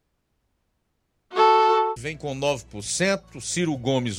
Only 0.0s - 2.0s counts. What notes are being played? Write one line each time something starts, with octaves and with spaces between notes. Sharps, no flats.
F#4 A4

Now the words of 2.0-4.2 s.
vem com 9%, Ciro Gomes